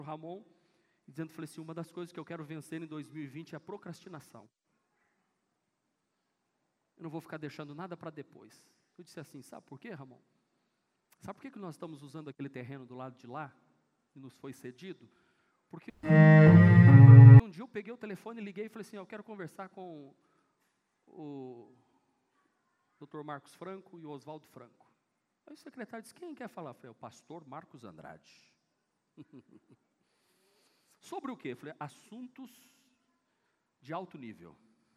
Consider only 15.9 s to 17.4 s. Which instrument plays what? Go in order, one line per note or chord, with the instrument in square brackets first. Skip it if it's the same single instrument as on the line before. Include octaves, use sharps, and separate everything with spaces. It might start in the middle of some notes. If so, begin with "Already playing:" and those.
[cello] D#3 [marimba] G#3
[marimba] G#2 [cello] F3
[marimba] A#2
[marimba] A#2 [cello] C#3
[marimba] A#2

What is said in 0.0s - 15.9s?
Ramon, dizendo, falei assim, uma das coisas que eu quero vencer em 2020 é a procrastinação. Eu não vou ficar deixando nada para depois. Eu disse assim, sabe por quê, Ramon? Sabe por que, que nós estamos usando aquele terreno do lado de lá, e nos foi cedido? Porque